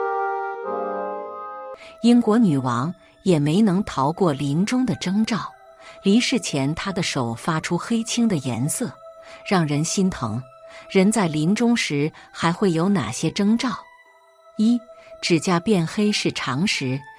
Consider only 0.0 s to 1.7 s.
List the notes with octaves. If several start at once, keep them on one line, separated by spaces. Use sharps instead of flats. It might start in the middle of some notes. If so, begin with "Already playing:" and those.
Already playing: G4 A#4
G2 G3 A#3 G#4 C5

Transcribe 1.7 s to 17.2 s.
英国女王也没能逃过临终的征兆，离世前他的手发出黑青的颜色，让人心疼。人在临终时还会有哪些征兆？一、指甲变黑是常识，